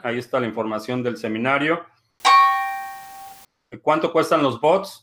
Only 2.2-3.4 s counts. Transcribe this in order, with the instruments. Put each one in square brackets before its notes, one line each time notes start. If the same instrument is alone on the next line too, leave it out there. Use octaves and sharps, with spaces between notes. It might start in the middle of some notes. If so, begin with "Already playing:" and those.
[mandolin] G5 A#5 C#6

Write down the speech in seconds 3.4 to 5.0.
¿Cuánto cuestan los bots?